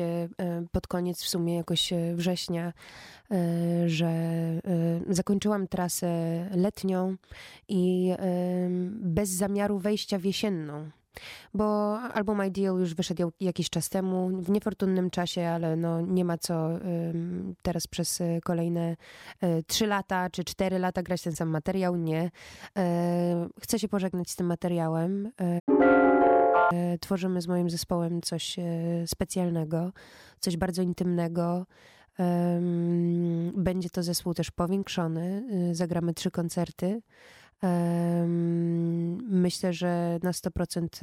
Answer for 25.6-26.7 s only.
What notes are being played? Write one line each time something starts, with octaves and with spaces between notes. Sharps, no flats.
C#4 D4 F#4 G#4
C#4 C5 F5 F#5 F6 B6
D4 F#4 G4 G#5
A4 C5 C#5 F5 G#5
E5 F5 A5 C6 D6 F6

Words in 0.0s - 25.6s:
e, pod koniec w sumie jakoś września, że zakończyłam trasę letnią i bez zamiaru wejścia w jesienną. Bo album Ideal już wyszedł jakiś czas temu, w niefortunnym czasie, ale no nie ma co teraz przez y, kolejne y, trzy lata czy cztery lata grać ten sam materiał. Nie. E, chcę się pożegnać z tym materiałem.